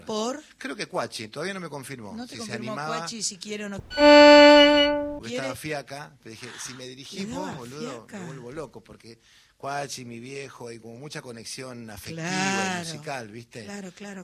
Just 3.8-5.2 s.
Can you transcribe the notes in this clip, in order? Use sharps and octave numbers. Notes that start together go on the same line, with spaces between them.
D4 F#6